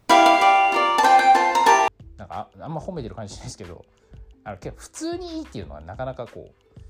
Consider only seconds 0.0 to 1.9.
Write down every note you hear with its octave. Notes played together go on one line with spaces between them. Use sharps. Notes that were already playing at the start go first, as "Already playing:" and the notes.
E4 G4 D5 F5
F5
G4 D5
F4 A#4 D5
A5
F4 C5 G5
G5
F4 C5 A5
A#5
E4 G4 A#4 A5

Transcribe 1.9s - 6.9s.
なんかあんま褒めてる感じしないですけどあの普通にいいっていうのはなかなかこ